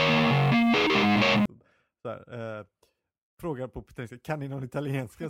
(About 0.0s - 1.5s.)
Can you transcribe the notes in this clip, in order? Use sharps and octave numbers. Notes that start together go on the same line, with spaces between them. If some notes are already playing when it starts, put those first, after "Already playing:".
Already playing: D#3 A#4 C#5
A#3
C#3
A#3
D#4 G#4 B4
G#3 G4 A#4
A#2
A#4 C#5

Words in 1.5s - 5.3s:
Så, så här, uh, frågar på italienska, kan ni någon italienska?